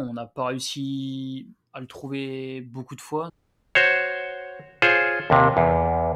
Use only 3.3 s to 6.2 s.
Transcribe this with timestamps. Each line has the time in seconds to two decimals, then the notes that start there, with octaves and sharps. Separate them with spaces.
3.75 F#4 C5 C#5
4.82 F4 G#4 C5 C#5
5.30 D#2 C3
5.57 E2